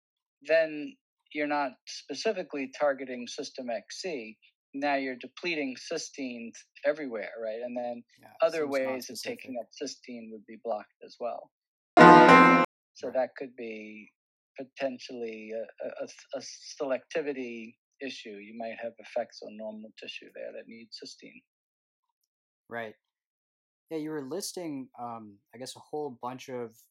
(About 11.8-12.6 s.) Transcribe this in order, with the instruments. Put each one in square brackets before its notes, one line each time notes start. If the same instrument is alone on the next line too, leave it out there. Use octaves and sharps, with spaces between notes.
[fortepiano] F3 B3 D#4 F4
C4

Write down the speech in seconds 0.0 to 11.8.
then you're not specifically targeting system XC, now you're depleting cysteine everywhere, right? And then yeah, other ways of taking up cysteine would be blocked as well.